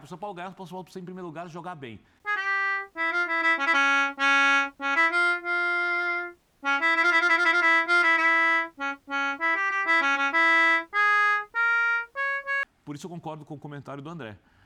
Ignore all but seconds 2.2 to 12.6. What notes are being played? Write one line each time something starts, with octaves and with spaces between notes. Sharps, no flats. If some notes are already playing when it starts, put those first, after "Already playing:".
G#4
G4
E4
F4
E4
E4
C#4
E4
C#4
C#4
C#4
E4
F4
F4
C#4
E4
E4
F4
E4
F4
E4
F4
E4
F4
E4
F4
E4
E4
C#4
C#4
E4
G4
G4
E4
C#4
C#4
E4
G#4
A#4
C#5
C#5